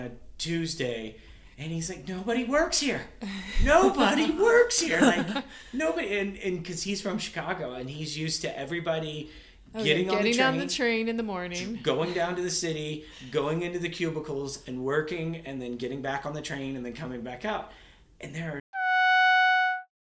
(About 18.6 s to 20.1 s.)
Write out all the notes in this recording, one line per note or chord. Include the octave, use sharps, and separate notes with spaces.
F#5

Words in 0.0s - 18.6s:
a Tuesday. And he's like, nobody works here. Nobody works here. Like nobody, and and because he's from Chicago and he's used to everybody Oh, getting, on, the train, on the train in the morning. going down to the city, going into the cubicles and working, and then getting back on the train and then coming back out. And there are